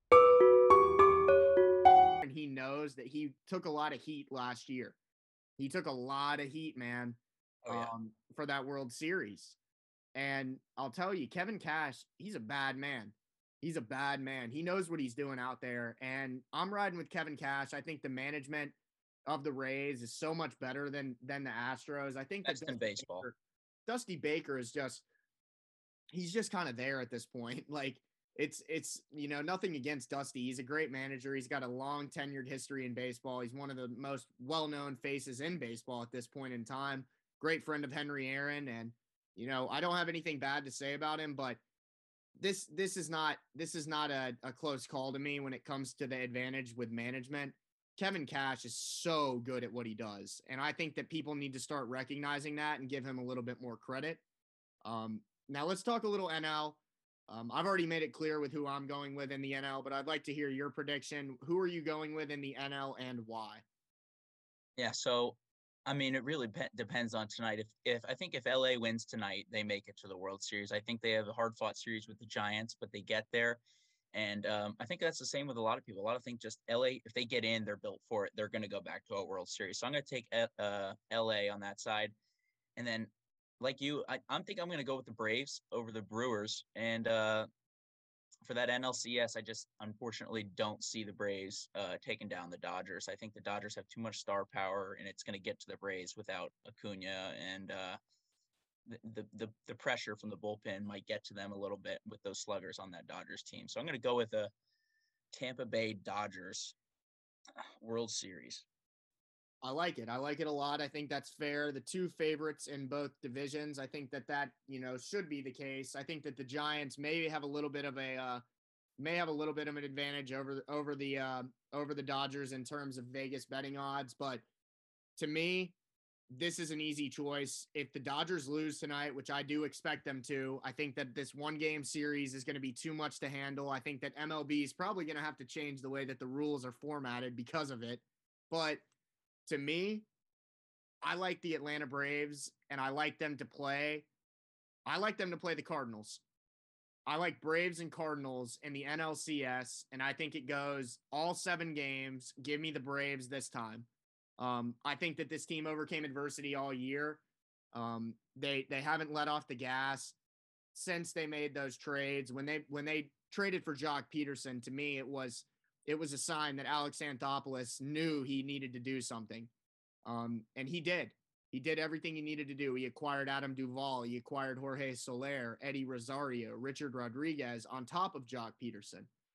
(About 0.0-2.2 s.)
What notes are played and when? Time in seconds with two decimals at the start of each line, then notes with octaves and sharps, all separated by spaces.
0.12 B4 D6
0.41 F#4
0.70 G4 C#6
0.99 G4 D6
1.28 C#5
1.57 F#4
1.85 F#5 G5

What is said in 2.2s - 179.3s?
and he knows that he took a lot of heat last year. He took a lot of heat, man, oh, yeah. um, for that World Series. And I'll tell you, Kevin Cash, he's a bad man. He's a bad man. He knows what he's doing out there. And I'm riding with Kevin Cash. I think the management of the Rays is so much better than than the Astros. I think that's in baseball. Baker, Dusty Baker is just he's just kind of there at this point. Like it's it's you know nothing against Dusty. He's a great manager. He's got a long tenured history in baseball. He's one of the most well known faces in baseball at this point in time. Great friend of Henry Aaron, and you know I don't have anything bad to say about him, but this this is not this is not a, a close call to me when it comes to the advantage with management. Kevin Cash is so good at what he does, and I think that people need to start recognizing that and give him a little bit more credit. Um, now let's talk a little NL. Um, I've already made it clear with who I'm going with in the NL, but I'd like to hear your prediction. Who are you going with in the NL and why? Yeah, so I mean, it really pe- depends on tonight. If if I think if LA wins tonight, they make it to the World Series. I think they have a hard fought series with the Giants, but they get there. And um, I think that's the same with a lot of people. A lot of think just LA, if they get in, they're built for it. They're going to go back to a World Series. So I'm going to take uh, LA on that side. And then, like you, I, I'm think I'm going to go with the Braves over the Brewers. And uh, for that NLCS, I just unfortunately don't see the Braves uh, taking down the Dodgers. I think the Dodgers have too much star power, and it's going to get to the Braves without Acuna, and uh, the, the the pressure from the bullpen might get to them a little bit with those sluggers on that Dodgers team. So I'm going to go with a Tampa Bay Dodgers World Series. I like it. I like it a lot. I think that's fair. The two favorites in both divisions. I think that that you know should be the case. I think that the Giants may have a little bit of a uh, may have a little bit of an advantage over over the uh, over the Dodgers in terms of Vegas betting odds. But to me, this is an easy choice. If the Dodgers lose tonight, which I do expect them to, I think that this one game series is going to be too much to handle. I think that MLB is probably going to have to change the way that the rules are formatted because of it. But to me, I like the Atlanta Braves and I like them to play. I like them to play the Cardinals. I like Braves and Cardinals in the NLCS, and I think it goes all seven games. Give me the Braves this time. Um, I think that this team overcame adversity all year. Um, they they haven't let off the gas since they made those trades. When they when they traded for Joc Pederson, to me it was it was a sign that Alex Anthopoulos knew he needed to do something. Um, and he did. He did everything he needed to do. He acquired Adam Duvall. He acquired Jorge Soler, Eddie Rosario, Richard Rodriguez on top of Joc Pederson.